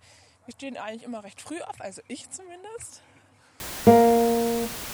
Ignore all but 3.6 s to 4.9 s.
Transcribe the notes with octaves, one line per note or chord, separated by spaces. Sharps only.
A#3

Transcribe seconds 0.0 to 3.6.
wir stehen eigentlich immer recht früh auf, also ich zumindest.